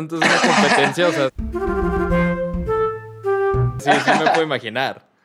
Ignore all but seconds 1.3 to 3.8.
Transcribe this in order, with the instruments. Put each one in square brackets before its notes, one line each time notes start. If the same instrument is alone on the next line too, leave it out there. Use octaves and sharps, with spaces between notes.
[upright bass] A3
[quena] F4
G4
[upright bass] G3 [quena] F4
[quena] G4
[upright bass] F3 [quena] F4
[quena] G4
[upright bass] F3 [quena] F4
[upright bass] F3 [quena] C5
[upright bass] F3
[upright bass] A2 [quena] A4
[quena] G4
[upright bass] B2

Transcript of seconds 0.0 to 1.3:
antes de una competencia, o sea,